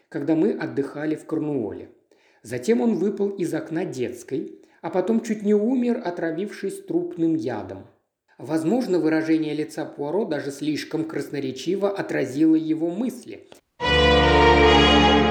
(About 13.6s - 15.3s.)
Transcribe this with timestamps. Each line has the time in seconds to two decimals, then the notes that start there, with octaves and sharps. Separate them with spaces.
13.83 D2 D3 F3 B4
14.24 A#4
14.64 G#4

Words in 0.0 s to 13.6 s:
когда мы отдыхали в Корнуоле. Затем он выпал из окна детской, а потом чуть не умер, отравившись трупным ядом. Возможно, выражение лица Пуаро даже слишком красноречиво отразило его мысли,